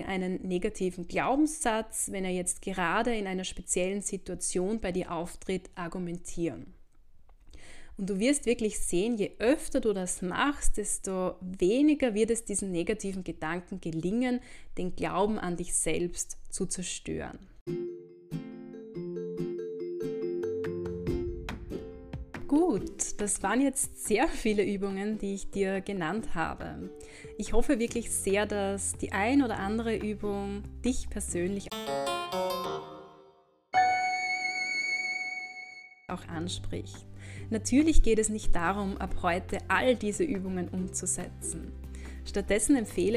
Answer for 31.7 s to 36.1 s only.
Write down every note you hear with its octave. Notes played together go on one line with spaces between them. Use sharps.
A3
C#3
F4
F#3
C5
D#2
F#5 A6 C#7